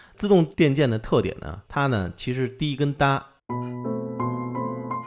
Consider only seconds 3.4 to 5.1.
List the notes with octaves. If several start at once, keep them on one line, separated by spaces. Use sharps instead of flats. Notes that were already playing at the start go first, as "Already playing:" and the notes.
B2 B5
A3 C4
B2 C6
A3 C4 B5
C6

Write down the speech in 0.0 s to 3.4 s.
自动电键的特点呢，它呢其实滴跟哒